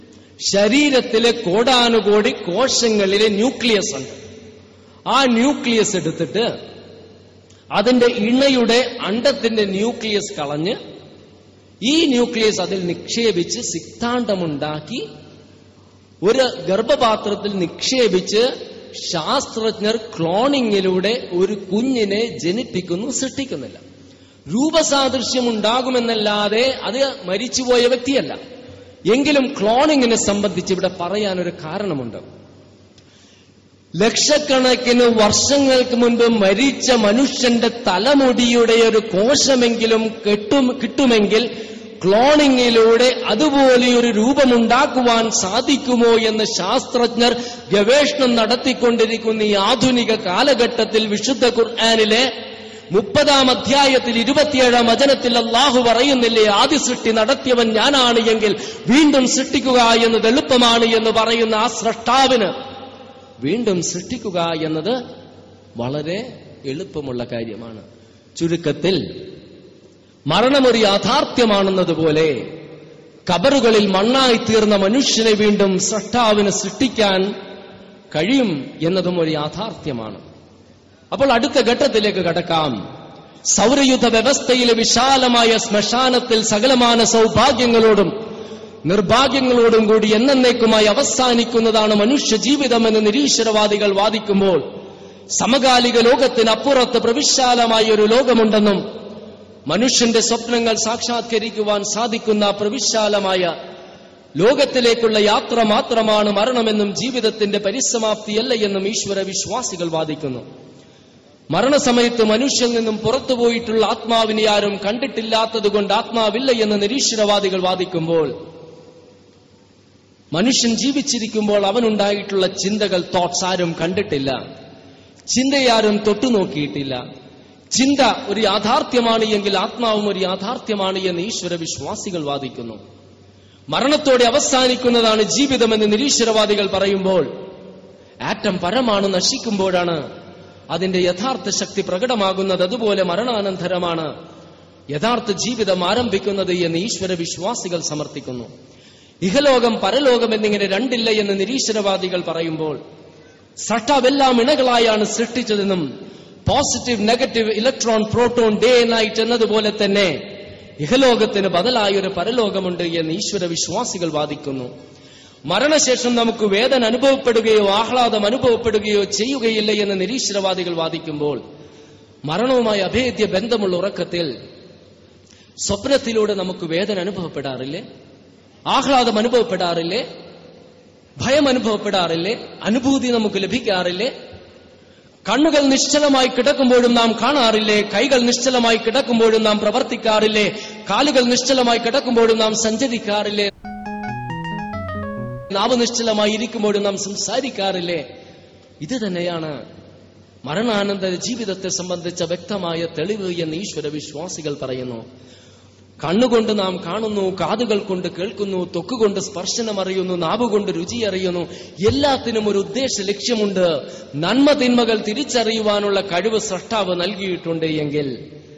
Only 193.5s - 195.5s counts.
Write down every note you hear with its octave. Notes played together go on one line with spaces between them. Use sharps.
G#3 F#5
G#3 G#5
F#5
B2 G#5
E3 A#5
A#5
G#3
G#5
F#2 E5
D#5
G#3
C#5
B2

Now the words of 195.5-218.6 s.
നാവ് നിശ്ചലമായി ഇരിക്കുമ്പോഴും നാം സംസാരിക്കാറില്ലേ? ഇത് തന്നെയാണ് മരണാനന്തര ജീവിതത്തെ സംബന്ധിച്ച വ്യക്തമായ തെളിവ് എന്ന് ഈശ്വര വിശ്വാസികൾ പറയുന്നു. കണ്ണുകൊണ്ട് നാം കാണുന്നു കാതുകൾ കൊണ്ട് കേൾക്കുന്നു തൊക്കുകൊണ്ട് സ്പർശനം അറിയുന്നു നാവുകൊണ്ട് രുചി അറിയുന്നു. എല്ലാത്തിനും ഒരു ഉദ്ദേശ ലക്ഷ്യമുണ്ട്. നന്മ തിന്മകൾ തിരിച്ചറിയുവാനുള്ള കഴിവ് സൃഷ്ടാവ് നൽകിയിട്ടുണ്ട് എങ്കിൽ